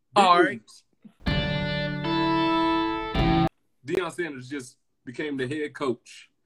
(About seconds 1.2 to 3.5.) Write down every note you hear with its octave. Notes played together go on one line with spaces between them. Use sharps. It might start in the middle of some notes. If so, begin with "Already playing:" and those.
D3 F#3 D4
E4 A4
A2 C#3 E3